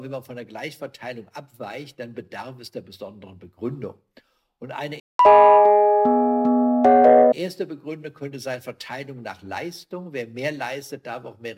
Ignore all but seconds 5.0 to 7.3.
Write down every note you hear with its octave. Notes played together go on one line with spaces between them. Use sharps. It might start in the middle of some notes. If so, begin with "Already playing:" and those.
B5
G#4 D#5 G#5
G#4
B3
B3
G#4 C#5 F#5
B4 D#5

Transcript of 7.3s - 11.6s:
erste Begründung könnte sein Verteilung nach Leistung. Wer mehr leistet, darf auch mehr